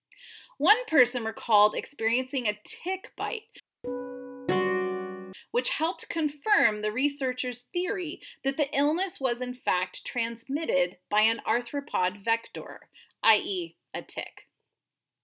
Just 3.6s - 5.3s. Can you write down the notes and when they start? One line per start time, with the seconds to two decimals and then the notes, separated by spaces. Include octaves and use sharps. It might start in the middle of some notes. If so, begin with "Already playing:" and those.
3.84 C#4 B4
4.49 F#3 G3 F#4 D5 C6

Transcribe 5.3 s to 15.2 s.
which helped confirm the researchers' theory that the illness was in fact transmitted by an arthropod vector, i.e., a tick.